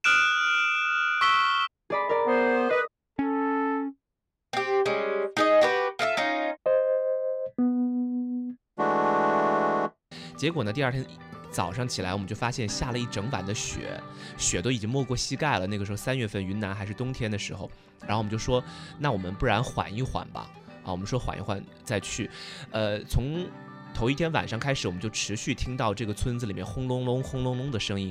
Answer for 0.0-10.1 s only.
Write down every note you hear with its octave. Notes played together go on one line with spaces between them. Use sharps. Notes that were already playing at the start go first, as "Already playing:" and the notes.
D#6 F6 F#6 D7 E7
C#6 E6 B6 G7
G#4 D5 B5
A#4 D5
B3 C5
B4 D#5 D#6
C#4 A4
C4 G4
G3 G#3 C#4
D#4 G#4 D#5
F#4 G4 B4
F4 A4 D#5 E5
C#4 D#4 F4
C5 D#5
B3
E3 G#3 A3 D4 F#4